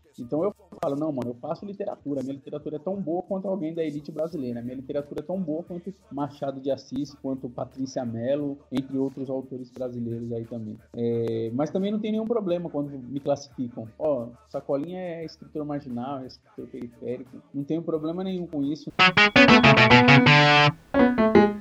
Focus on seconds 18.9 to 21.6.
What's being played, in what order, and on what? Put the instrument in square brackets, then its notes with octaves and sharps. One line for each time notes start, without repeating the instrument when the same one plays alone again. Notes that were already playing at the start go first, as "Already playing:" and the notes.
[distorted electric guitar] F#3
G#3
[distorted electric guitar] B3 [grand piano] C#4
[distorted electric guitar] A3 [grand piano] B3
[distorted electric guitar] C#3 [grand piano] A3
[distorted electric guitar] B2 [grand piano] A3
[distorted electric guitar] B2 [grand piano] B3
[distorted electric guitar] C#3
D3
[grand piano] C#4
B3
A3
G#3